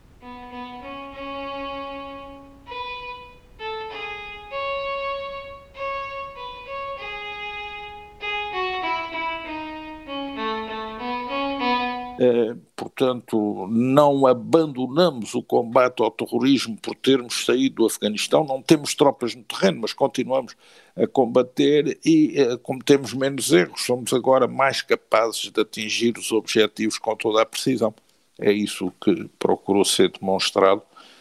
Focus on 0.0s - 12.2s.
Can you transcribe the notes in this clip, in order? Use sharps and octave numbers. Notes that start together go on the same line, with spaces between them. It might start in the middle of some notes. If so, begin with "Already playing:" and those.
B3
B3
C#4
C#4
B4
A4
G#4
C#5
C#5
B4
C#5
G#4
G#4
F#4
E4
E4
D#4
C#4
A3
A3
B3
C#4
B3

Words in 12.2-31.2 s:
portanto, não abandonamos o combate ao terrorismo por termos saído do Afeganistão, não temos tropas no terreno, mas continuamos a combater e eh, cometemos menos erros, somos agora mais capazes de atingir os objetivos com toda a precisão. É isso que procurou ser demonstrado